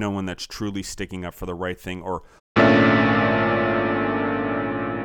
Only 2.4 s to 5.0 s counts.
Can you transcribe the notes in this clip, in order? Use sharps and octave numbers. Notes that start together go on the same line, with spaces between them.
G#1 A#2 A3 C#4 D4 E5